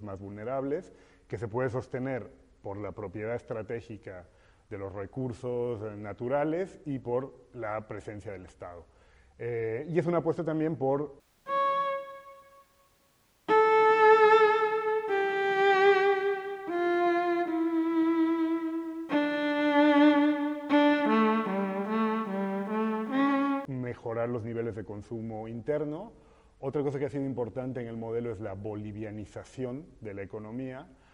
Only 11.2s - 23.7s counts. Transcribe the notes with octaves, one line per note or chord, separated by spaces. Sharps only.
C#5
A4
G4
F4
E4
D4
D4
A3
G3
A3
G3
A3
C#4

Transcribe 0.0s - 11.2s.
más vulnerables, que se puede sostener por la propiedad estratégica de los recursos eh, naturales y por la presencia del Estado. Eh, y es una apuesta también por